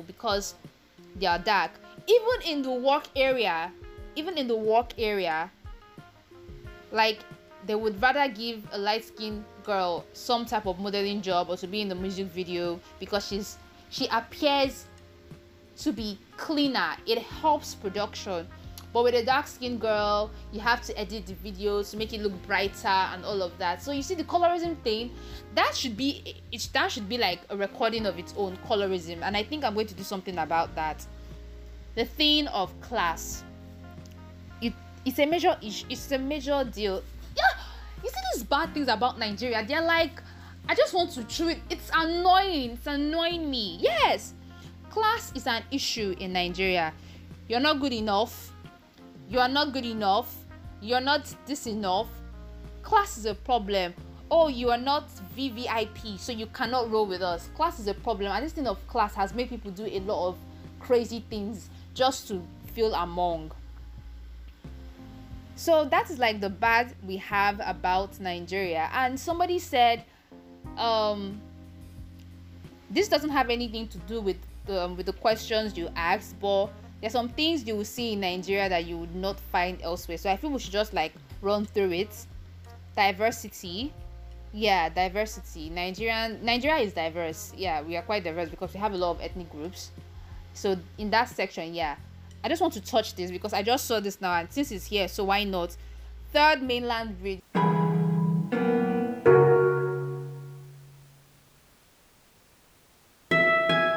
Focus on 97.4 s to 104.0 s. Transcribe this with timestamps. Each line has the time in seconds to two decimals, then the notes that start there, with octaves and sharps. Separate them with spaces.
97.55 G2 D3 E3 G#4 G#5 B5
98.52 F#2 A2 A#3 B3
99.26 C#3 F#4 A#4
103.31 E5
103.69 G#5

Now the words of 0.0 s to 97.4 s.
because they are dark. Even in the work area, even in the work area, like they would rather give a light skinned girl some type of modeling job or to be in the music video because she's she appears to be cleaner. It helps production. But with a dark skinned girl, you have to edit the videos to make it look brighter and all of that. So you see the colorism thing, that should be it that should be like a recording of its own colorism. And I think I'm going to do something about that. The thing of class. It it's a major issue, it's a major deal. Yeah, you see these bad things about Nigeria, they're like I just want to chew it. It's annoying. It's annoying me. Yes class is an issue in Nigeria. You're not good enough. You are not good enough. You're not this enough. Class is a problem. Oh, you are not VVIP, so you cannot roll with us. Class is a problem, and this thing of class has made people do a lot of crazy things just to feel among. So that is like the bad we have about Nigeria. And somebody said, um, this doesn't have anything to do with um, with the questions you asked, but there's some things you will see in Nigeria that you would not find elsewhere. So I feel we should just like run through it. Diversity. Yeah, diversity. Nigerian Nigeria is diverse. Yeah, we are quite diverse because we have a lot of ethnic groups. So in that section, yeah. I just want to touch this because I just saw this now and since it's here, so why not? Third mainland bridge.